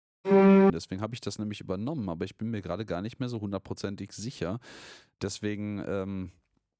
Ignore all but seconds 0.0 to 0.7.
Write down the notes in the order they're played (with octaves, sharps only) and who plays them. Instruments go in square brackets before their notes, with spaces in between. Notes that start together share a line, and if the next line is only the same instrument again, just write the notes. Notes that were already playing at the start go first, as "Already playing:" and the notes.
[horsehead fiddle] G3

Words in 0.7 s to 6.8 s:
Deswegen habe ich das nämlich übernommen. Aber ich bin mir gerade gar nicht mehr so hundertprozentig sicher. Deswegen ähm,